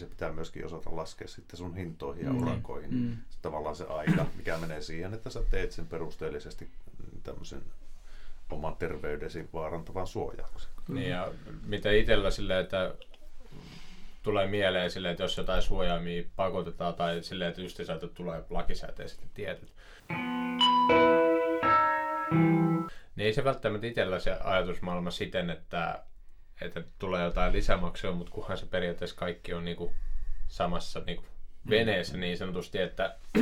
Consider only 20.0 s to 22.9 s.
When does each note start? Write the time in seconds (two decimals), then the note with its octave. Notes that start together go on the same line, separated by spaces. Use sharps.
20.10 F3 B3
20.61 B5
20.89 E4 B4
21.63 D#4 C#5 A#5 E6
22.31 E3 F3 G3